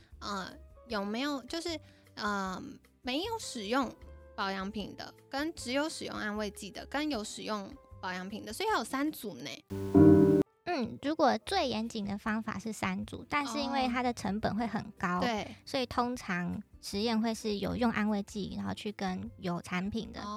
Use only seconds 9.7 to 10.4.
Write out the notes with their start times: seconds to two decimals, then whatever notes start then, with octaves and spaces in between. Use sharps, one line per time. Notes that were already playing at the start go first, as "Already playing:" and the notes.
Already playing: G2
9.94 G2 D#3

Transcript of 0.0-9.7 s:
呃有没有，就是呃没有使用保养品的，跟只有使用安慰剂的，跟有使用保养品的，所以有三组呢。